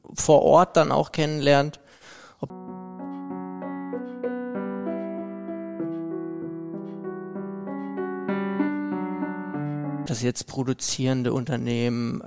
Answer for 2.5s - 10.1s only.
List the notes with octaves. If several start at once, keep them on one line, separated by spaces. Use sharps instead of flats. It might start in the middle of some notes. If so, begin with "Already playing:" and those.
Already playing: F#3 B3
F#3
C#4
F#3
C#4
B3
B3
G3
E4
E4
E4
E3
F#4
E3
G3
F#4
G3
C#4
F#4
G3
D4
F#3
D4
D3
C#4